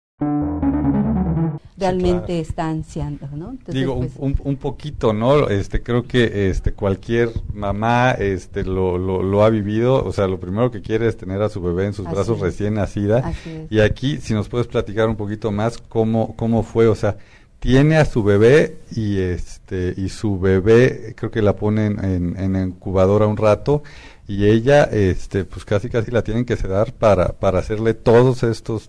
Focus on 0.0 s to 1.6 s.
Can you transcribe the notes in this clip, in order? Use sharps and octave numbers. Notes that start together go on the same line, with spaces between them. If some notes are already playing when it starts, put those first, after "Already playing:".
D3 D4
E2
D2 C#4
D4
C#3 C#4
G#3
D2 A3
F#3
D3 E3
E3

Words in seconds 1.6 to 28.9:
realmente está ansiando, ¿no? Digo, pues, un, un, poquito, ¿no? Este, creo que este, cualquier mamá este, lo, lo, ha vivido, o sea, lo primero que quiere es tener a su bebé en sus brazos recién nacida. Y aquí, si nos puedes platicar un poquito más cómo, cómo fue, o sea, tiene a su bebé y este y su bebé creo que la ponen en, en incubadora un rato y ella este pues casi casi la tienen que sedar para para hacerle todos estos